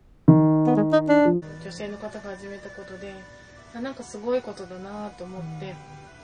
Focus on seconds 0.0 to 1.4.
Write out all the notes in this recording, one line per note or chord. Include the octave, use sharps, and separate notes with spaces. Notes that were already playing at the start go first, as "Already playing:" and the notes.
D#3
B3
G#3
D#4
D4
F3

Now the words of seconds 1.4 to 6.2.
女性の方が始めたことで、あなんかすごいことだなと思って、